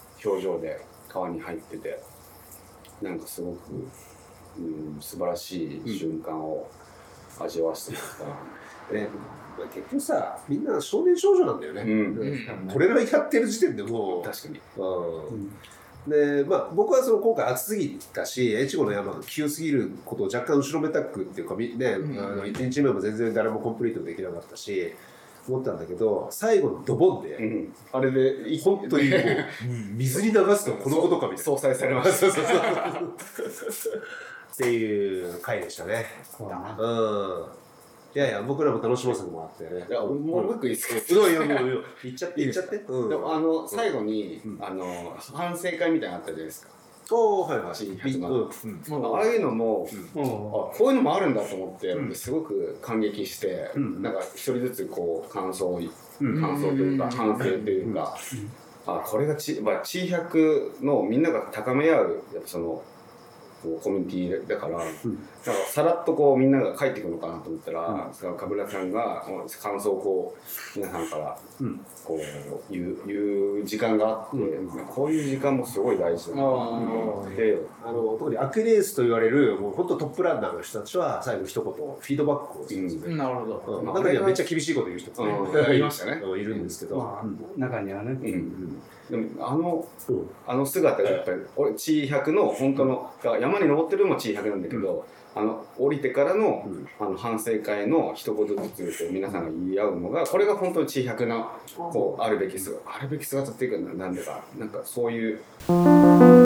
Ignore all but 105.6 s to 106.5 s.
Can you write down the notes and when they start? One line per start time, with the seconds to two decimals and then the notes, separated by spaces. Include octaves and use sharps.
105.69 F3
105.86 D4
106.03 F3
106.21 B3